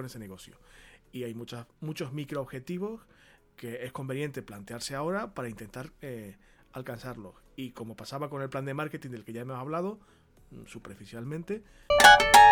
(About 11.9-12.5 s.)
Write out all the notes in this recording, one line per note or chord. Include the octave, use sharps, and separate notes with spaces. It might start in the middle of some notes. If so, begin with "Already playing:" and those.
Already playing: D5
A5
F#5 G#5
A4
G#5 A#5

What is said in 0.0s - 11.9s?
ese negocio. Y hay muchas, muchos microobjetivos que es conveniente plantearse ahora para intentar eh, alcanzarlos. Y como pasaba con el plan de marketing del que ya hemos hablado, mm, superficialmente,